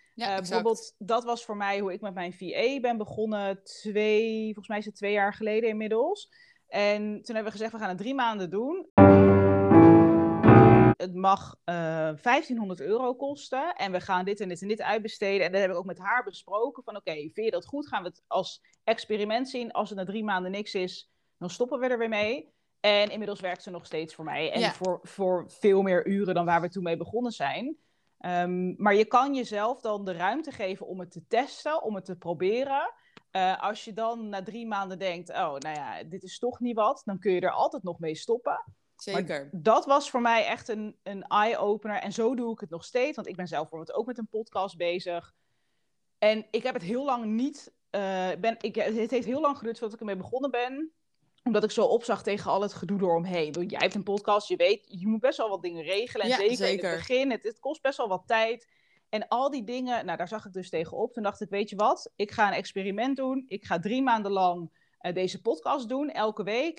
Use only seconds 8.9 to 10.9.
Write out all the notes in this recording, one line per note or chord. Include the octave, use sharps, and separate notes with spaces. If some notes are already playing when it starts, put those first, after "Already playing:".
G2 G3 D4
A2 E3 A3 E4
B1 A2 A3